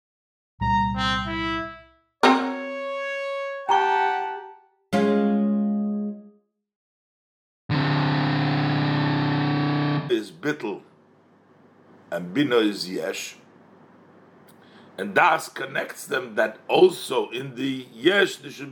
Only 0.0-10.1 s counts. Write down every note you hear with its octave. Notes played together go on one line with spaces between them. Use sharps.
C2 A#2 G3 A#5
C4
E4
C4 F#4 A#4 C#5
G4 F#5 G5 A5 A#5 C#6
G#3 C#4 F4
D3 C4